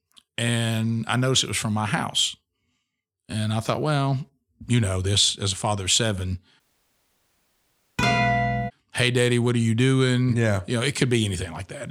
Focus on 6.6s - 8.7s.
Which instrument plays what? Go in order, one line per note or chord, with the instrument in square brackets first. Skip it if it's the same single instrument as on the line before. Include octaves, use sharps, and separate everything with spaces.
[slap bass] B1 G#3 [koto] B4 F5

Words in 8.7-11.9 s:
Hey, daddy, what are you doing? Yeah. You know, it could be anything like that.